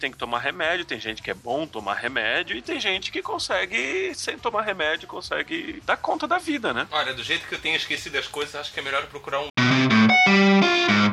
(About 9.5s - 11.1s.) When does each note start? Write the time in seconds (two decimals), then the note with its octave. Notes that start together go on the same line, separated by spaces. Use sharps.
9.58 B2
9.71 C3
9.90 A2
10.10 F#5
10.26 G3
10.62 F4
10.89 G#2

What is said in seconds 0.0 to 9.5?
tem que tomar remédio, tem gente que é bom tomar remédio e tem gente que consegue, sem tomar remédio, consegue dar conta da vida, né? Olha, do jeito que eu tenho esquecido as coisas, acho que é melhor procurar um